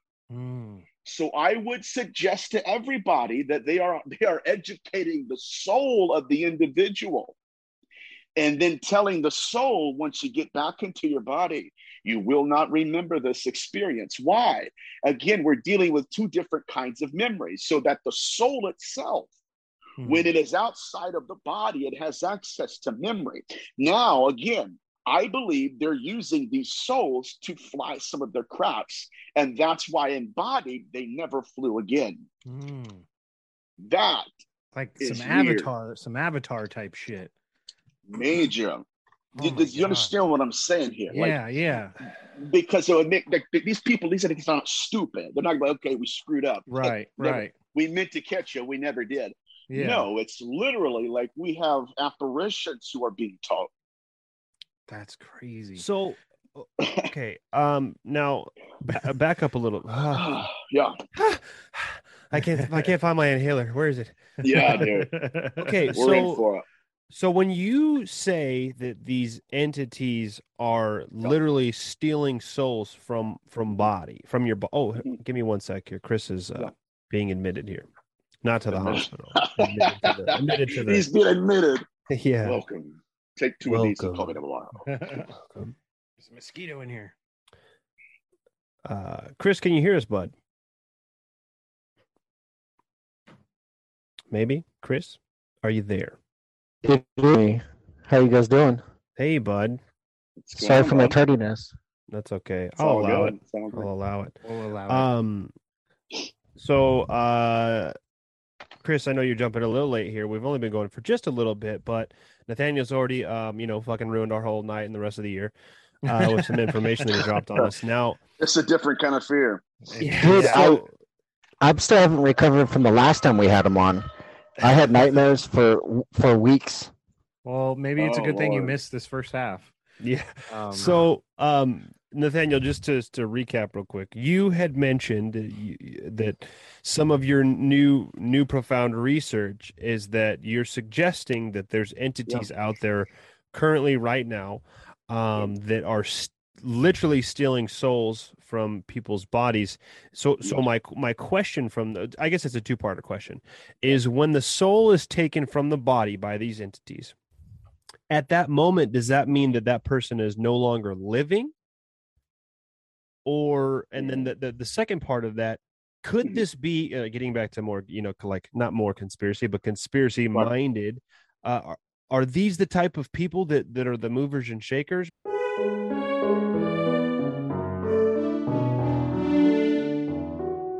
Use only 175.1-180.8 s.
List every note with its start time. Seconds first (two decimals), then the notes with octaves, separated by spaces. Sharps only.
175.25 G#4 B4
175.57 G#3
175.89 C#4 C#5
176.22 G#3
176.54 E3 D5
176.86 B3
177.19 C#3
177.50 F#2
177.83 A3 D5
178.14 D4 E4
178.47 B2 C#4
178.79 E2 D4
179.12 F#3 D4
179.43 A3
179.75 D3
180.08 E2
180.39 F#4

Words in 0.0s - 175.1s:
Mm. So I would suggest to everybody that they are they are educating the soul of the individual and then telling the soul once you get back into your body you will not remember this experience why again we're dealing with two different kinds of memories so that the soul itself Mhm. when it is outside of the body it has access to memory now again I believe they're using these souls to fly some of their crafts, and that's why embodied they never flew again. Mm. That Like some weird. avatar, some avatar type shit. major. Oh Do, you understand what I'm saying here? Yeah, yeah. Because it would like, these people, these things aren't stupid. They're not like, okay, we screwed up. Right, right. We meant to catch you, we never did. Yeah. No, it's literally like we have apparitions who are being taught. That's crazy. So, okay. Um, now ba- back up a little. Ah, yeah, I can't. I can't find my inhaler. Where is it? yeah, dude. Okay, We're in so for it. so when you say that these entities are literally stealing souls from from body from your bo- oh Mhm. give me one sec here chris is uh, Yeah. being admitted here not to the hospital admitted to the, admitted to the- He's been admitted. yeah Welcome. Take two of these and call me Welcome. tomorrow. There's a mosquito in here. uh chris can you hear us bud maybe chris are you there Hey, how you guys doing? hey bud Sorry on, for my tardiness. that's okay It's i'll allow good. it It's all good. i'll allow it We'll allow it. Um, so uh, Chris, I know you're jumping a little late here. We've only been going for just a little bit, but Nathaniel's already, um, you know, fucking ruined our whole night and the rest of the year uh, with some information that he dropped on us. Now, It's a different kind of fear. Dude, so, I still haven't recovered from the last time we had him on. I had nightmares for for weeks. well, maybe it's a Oh, good thing you missed this first half. yeah. Um, So, um, Nathaniel, just to to recap real quick, you had mentioned that, you, that some of your new new profound research is that you're suggesting that there's entities out there currently right now um, that are st- literally stealing souls from people's bodies. So, so my my question from the, I guess it's a two parter question, is when the soul is taken from the body by these entities. At that moment, does that mean that that person is no longer living? Or and then the the, the second part of that could Mhm. this be uh, getting back to more you know like not more conspiracy but conspiracy minded uh, are, are these the type of people that that are the movers and shakers